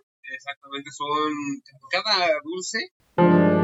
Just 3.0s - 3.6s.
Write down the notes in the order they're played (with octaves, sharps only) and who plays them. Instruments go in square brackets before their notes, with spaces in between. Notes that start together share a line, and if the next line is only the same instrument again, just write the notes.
[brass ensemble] G2 D#3 G#3 D4 [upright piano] F3